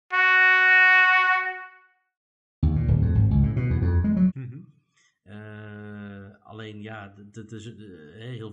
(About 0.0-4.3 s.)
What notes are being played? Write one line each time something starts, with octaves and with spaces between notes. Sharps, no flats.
F#4
D#2
A#2
D1
F2
G#1
C#2
A2
B2
E2
F2
G#3
F#3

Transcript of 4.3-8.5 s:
Mm -hmm. Alleen ja, heel